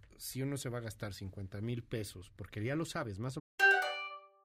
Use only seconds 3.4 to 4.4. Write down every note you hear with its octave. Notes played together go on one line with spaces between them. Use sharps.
G4
F#5
D5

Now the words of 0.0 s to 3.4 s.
si uno se va a gastar 50 mil pesos, porque ya lo sabes, más o